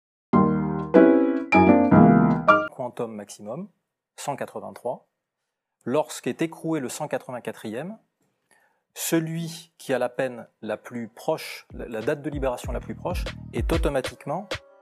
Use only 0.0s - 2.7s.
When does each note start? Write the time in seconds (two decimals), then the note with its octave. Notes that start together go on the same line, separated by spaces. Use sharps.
0.33 D#2 D#3 G3 C6
0.94 C4 C#4 E4 G4 B4
1.52 F#2 E4 G#5 D7
1.67 A#3 C4 D4
1.91 C#2 B2 E3 G#3 A#3
2.47 D#5 D6 F6